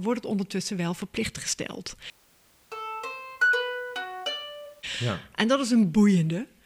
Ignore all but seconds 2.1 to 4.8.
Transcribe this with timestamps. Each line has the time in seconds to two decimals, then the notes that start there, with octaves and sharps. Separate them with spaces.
2.72 A4
3.03 C5
3.41 F#6
3.53 B4
3.96 F#4
4.26 D5